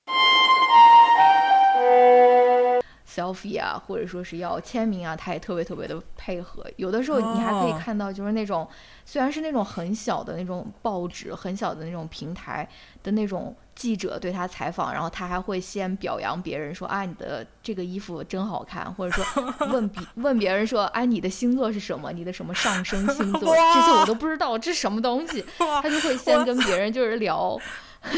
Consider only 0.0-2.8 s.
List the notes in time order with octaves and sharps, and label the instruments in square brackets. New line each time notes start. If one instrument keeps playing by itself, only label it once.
[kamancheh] C6
A#5
G5
B3